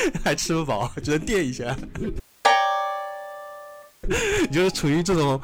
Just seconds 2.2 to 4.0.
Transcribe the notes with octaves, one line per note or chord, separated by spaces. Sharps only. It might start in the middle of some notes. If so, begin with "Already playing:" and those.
C#5 D5 G5 A#5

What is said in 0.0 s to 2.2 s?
还吃不饱，只能垫一下。